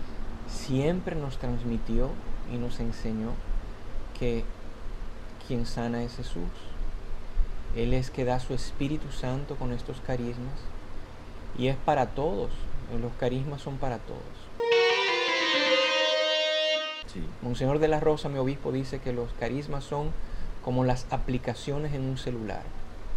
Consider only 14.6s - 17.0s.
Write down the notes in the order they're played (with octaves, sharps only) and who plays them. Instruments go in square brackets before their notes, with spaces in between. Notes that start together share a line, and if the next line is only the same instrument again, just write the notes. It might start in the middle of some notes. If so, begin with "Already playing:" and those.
Already playing: [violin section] A#4
[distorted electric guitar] F#4
[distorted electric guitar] G4 [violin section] B4
[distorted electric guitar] F4
[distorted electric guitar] E4 [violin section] C5
[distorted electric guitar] D#4
D4
D#4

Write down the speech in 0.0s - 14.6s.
siempre nos transmitió y nos enseñó que quien sana es Jesús él es que da su Espíritu Santo con estos carismas y es para todos. Los carismas son para todos.